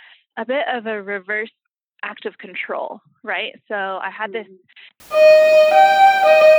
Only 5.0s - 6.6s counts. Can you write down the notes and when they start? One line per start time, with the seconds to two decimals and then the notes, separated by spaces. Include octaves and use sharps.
5.13 D#5
5.74 G5
6.26 D#5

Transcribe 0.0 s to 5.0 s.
a bit of a reverse act of control, right? So I had this mm-hmm.